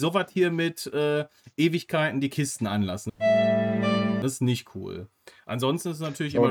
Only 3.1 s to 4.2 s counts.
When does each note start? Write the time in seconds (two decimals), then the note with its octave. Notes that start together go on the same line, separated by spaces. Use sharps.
3.21 A2 G3 E5
3.82 D5